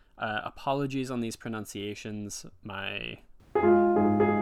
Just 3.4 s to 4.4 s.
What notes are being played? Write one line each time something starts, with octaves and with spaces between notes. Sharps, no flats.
G#4
G#3 F4
G#2 G#4
G#4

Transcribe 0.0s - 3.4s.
Uh, apologies on these pronunciations. My